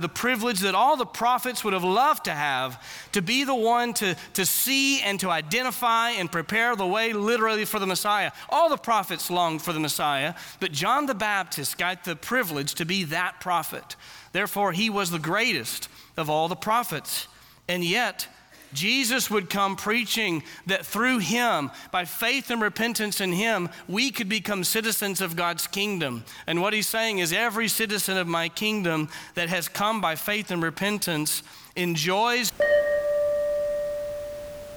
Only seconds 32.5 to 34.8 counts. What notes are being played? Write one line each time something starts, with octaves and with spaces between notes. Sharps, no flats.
D5 A#6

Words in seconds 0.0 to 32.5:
the privilege that all the prophets would have loved to have, to be the one to, to see and to identify and prepare the way literally for the Messiah. All the prophets longed for the Messiah, but John the Baptist got the privilege to be that prophet. Therefore, he was the greatest of all the prophets. And yet, Jesus would come preaching that through him, by faith and repentance in him, we could become citizens of God's kingdom. And what he's saying is every citizen of my kingdom that has come by faith and repentance enjoys